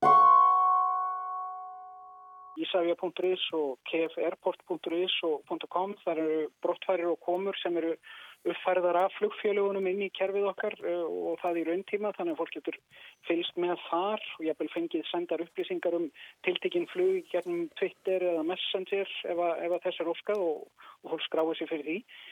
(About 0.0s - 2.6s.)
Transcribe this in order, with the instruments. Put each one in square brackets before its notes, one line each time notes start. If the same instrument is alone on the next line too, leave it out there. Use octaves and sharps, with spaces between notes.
[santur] F#5 C6 C#6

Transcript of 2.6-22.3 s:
isavia.is og kfairport.is og .com. Það eru brottfærir og komur sem eru uppfærðar af flugfélagunum inn í kerfið okkar og það í rauntíma þannig að fólk getur fylst með þar og ég hef fengið sendar upplýsingar um tiltekinn flug gernum Twitter eða Messenger ef, að, ef að þess er óskað og, og fólk skráið sér fyrir því.